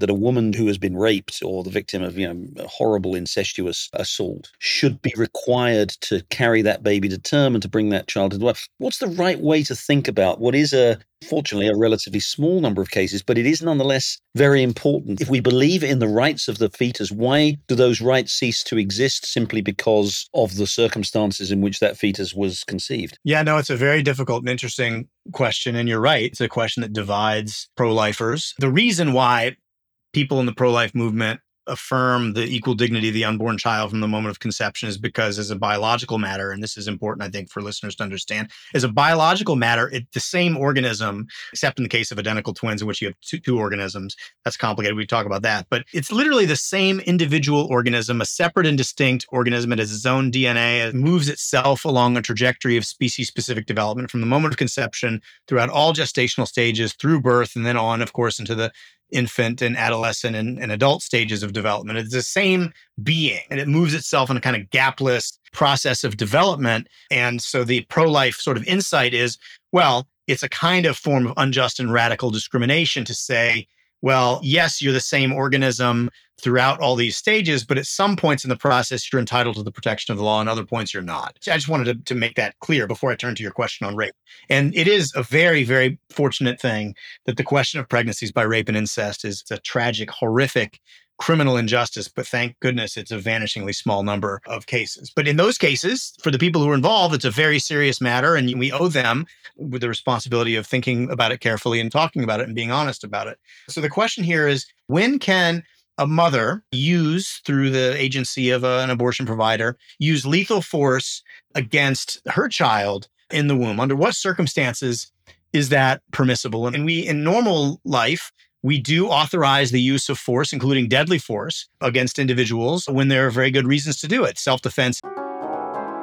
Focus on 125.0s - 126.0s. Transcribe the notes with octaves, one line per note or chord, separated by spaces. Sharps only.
F#4 G4 F#5
C#4 E4
A2 D#3 A4
E3
G#3 C#4 B4 C5
E4